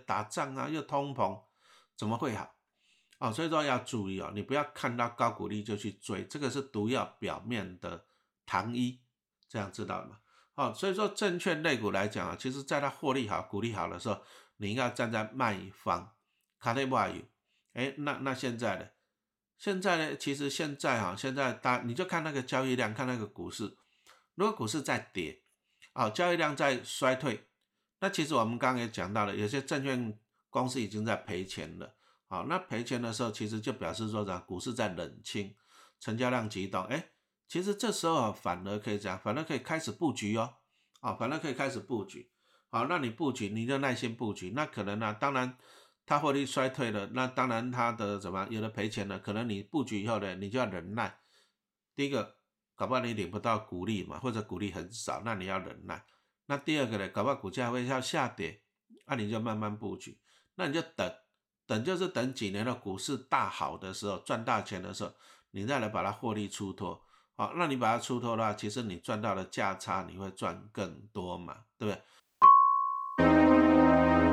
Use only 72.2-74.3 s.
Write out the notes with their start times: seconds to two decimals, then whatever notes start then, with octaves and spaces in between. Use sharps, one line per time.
72.42 C6 C#6
73.18 E2 C4 D#4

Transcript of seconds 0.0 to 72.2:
打仗啊，又通膨，怎么会好？哦，所以说要注意哦，你不要看到高股利就去追，这个是毒药表面的糖衣，这样知道吗？哦，所以说证券类股来讲啊，其实在它获利好、股利好的时候，你应该站在卖方。卡特布尔有，哎，那那现在呢？现在呢？其实现在哈，现在大你就看那个交易量，看那个股市，如果股市在跌。啊，交易量在衰退，那其实我们刚刚也讲到了，有些证券公司已经在赔钱了。好，那赔钱的时候，其实就表示说啥，股市在冷清，成交量激动。哎，其实这时候反而可以讲，反而可以开始布局哦。啊，反而可以开始布局。好，那你布局，你就耐心布局。那可能呢，当然它获利衰退了，那当然它的怎么有的赔钱了，可能你布局以后呢，你就要忍耐。第一个。搞不好你领不到股利嘛，或者股利很少，那你要忍耐。那第二个呢，搞不好股价会要下跌，那你就慢慢布局。那你就等，等就是等几年的股市大好的时候，赚大钱的时候，你再来把它获利出脱。好，那你把它出脱的话，其实你赚到的价差你会赚更多嘛，对不对？